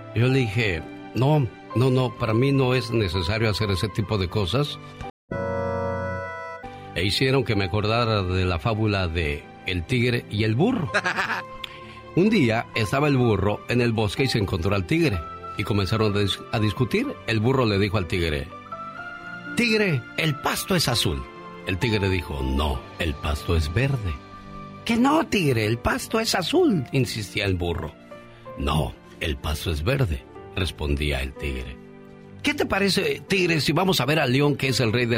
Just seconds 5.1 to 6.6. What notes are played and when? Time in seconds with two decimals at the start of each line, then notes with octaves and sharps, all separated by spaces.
5.31 F#2 B2 F3 A#3 B4 C#5 E5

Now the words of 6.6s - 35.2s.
E hicieron que me acordara de la fábula de el tigre y el burro. Un día estaba el burro en el bosque y se encontró al tigre. Y comenzaron a, dis- a discutir. El burro le dijo al tigre, Tigre, el pasto es azul. El tigre dijo, no, el pasto es verde. Que no, tigre, el pasto es azul, insistía el burro. No, el pasto es verde, respondía el tigre. ¿Qué te parece, tigre, si vamos a ver al león que es el rey de